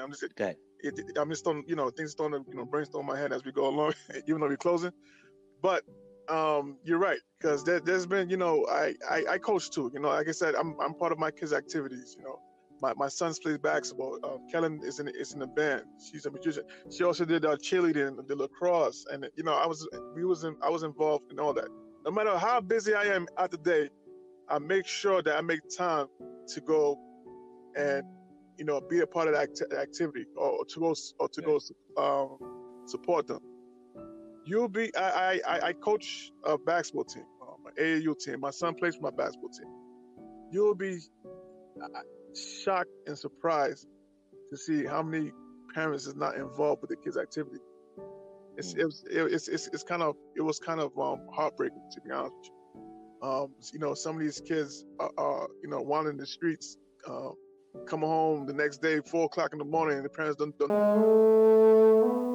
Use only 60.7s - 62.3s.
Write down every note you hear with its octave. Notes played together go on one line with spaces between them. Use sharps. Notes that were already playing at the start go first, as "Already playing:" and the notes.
Already playing: G#3
A3
B3